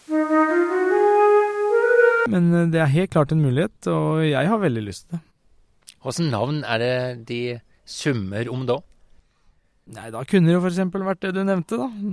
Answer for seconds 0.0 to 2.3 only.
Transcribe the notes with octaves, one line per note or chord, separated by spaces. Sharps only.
D#4
D#4
F4
F#4
G#4
A#4
B4
B4
A#4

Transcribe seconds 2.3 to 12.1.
Men eh, det er helt klart en mulighet, og jeg har veldig lyst til det. Hvilket navn er det de summer om da? Nei, da kunne det jo f.eks. vært det du nevnte, da.